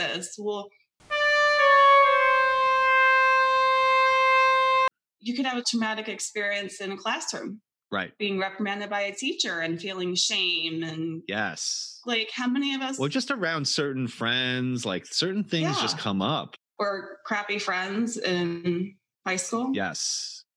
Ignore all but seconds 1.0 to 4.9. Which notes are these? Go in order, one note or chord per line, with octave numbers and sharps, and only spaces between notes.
D5
C#5
C5